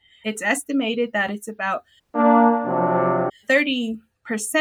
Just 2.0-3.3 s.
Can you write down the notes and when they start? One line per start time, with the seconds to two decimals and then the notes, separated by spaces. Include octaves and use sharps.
2.15 A#3 D4
2.65 C3 F3 F#3 D4